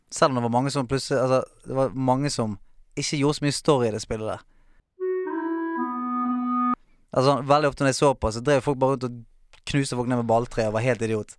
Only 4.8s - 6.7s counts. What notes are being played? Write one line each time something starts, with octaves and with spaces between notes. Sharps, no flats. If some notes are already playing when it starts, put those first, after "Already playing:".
F#4
D#4
E4
B3
B3